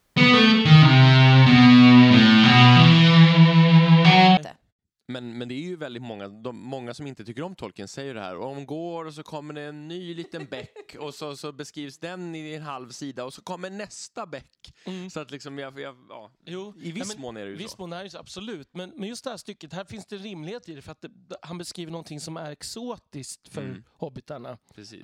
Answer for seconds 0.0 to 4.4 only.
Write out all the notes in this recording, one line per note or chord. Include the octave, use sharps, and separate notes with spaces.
B3
A3
D#3
C3
B2
A2
B2
E3
F#3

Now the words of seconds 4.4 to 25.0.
inte. Men, men det är ju väldigt många, de, många som inte tycker om Tolkien säger det här. Och de går och så kommer det en ny liten bäck och så, så beskrivs den i en halv sida och så kommer nästa bäck. Mm. Så att liksom, jag, jag, ja, Jo, i viss ja, mån är det ju viss så. mån är det så, absolut. Men, men just det här stycket, här finns det rimlighet i det för att det, han beskriver någonting som är exotiskt för Mm. hobbitarna. Precis.